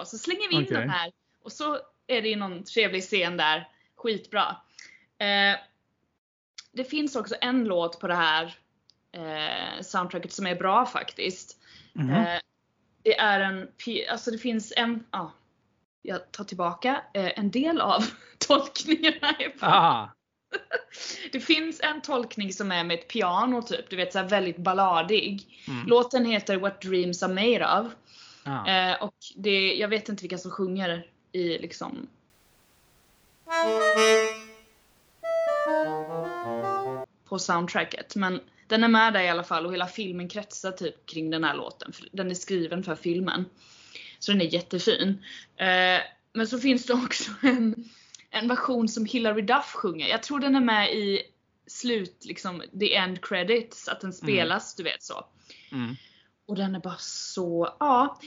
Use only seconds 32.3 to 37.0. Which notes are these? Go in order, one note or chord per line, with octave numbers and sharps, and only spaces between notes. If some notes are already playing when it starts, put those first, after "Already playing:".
E4
A3
D#5
A3
E5
D5
D#4
D#3
E3
F4
A#2
G4
C3